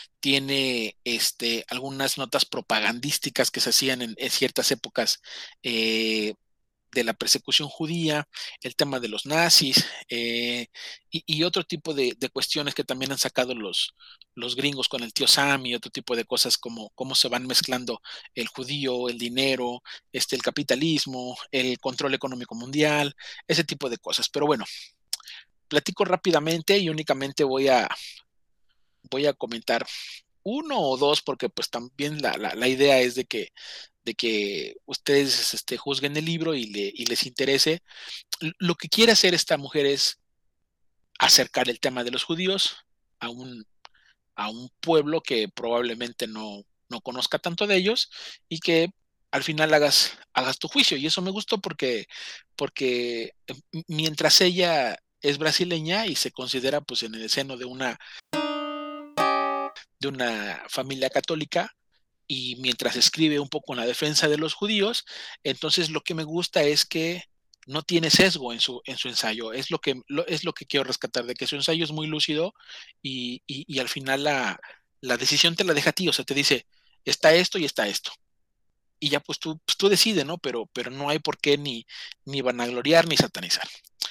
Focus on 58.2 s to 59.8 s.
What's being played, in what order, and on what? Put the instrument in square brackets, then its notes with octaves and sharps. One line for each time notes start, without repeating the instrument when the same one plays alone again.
[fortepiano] D4 [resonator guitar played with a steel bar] D#4
[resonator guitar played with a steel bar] C#4 G4 [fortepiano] D#5